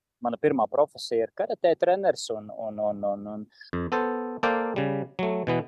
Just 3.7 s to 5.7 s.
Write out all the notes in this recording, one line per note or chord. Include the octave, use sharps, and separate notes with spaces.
F2
B3 A4 C5
A#3 A4 C5 D5 F5 G5
C#3 G3
F#3 A3
B2 E3 B3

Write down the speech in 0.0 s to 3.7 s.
mana pirmā profesija ir karatē treneris, un, un, un, un, un,